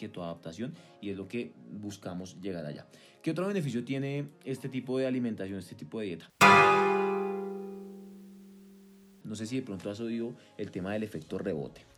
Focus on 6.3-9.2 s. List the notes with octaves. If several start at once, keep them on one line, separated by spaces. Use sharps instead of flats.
G3 F4 G#4 B4 D5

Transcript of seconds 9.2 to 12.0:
No sé si de pronto has oído el tema del efecto rebote.